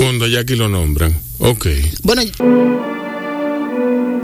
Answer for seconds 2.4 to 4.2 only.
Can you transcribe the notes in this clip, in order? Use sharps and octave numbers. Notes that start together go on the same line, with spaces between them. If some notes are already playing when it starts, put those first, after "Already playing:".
Already playing: D3 F3 G#3 B3 D4 B4
D#3 F#3 A#3 D4 D5
F#3 A#3 B3 D4 B4